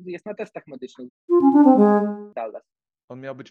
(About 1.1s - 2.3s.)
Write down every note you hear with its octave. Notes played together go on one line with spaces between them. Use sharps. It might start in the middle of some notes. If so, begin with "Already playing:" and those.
F4
C#4
D4
C4
G#3